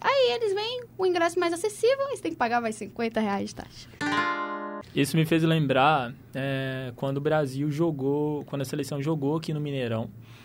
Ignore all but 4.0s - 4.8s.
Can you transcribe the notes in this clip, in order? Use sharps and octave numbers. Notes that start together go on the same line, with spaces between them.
D4
G4
G#3
F4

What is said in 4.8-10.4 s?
Isso me fez lembrar é, quando o Brasil jogou, quando a seleção jogou aqui no Mineirão,